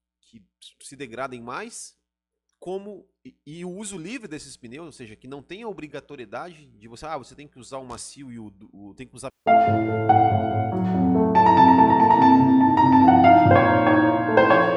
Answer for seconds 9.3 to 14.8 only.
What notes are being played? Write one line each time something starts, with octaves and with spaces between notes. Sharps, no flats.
A3 F5
A2
A3
A2 F#5
A2
A2
F#3
F2
A3
F#3 A5
A#5
C3 A5
A#5
A3 A5
A#5
A#3 A5
A#5
C3 A5
C3
D#4 A5
C3 A#5
A5
F3 F#5
D#4 F5
A#2
C5
C#5
D#4
D#4 C#5
D#4
A3
C5
F3 C#5